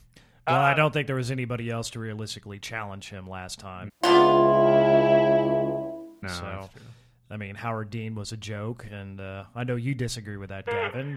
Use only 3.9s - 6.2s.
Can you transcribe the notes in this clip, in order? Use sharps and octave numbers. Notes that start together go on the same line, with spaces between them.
C#2 B3 D4 E4 F4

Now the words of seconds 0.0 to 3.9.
Well, I Uh, don't think there was anybody else to realistically challenge him last time.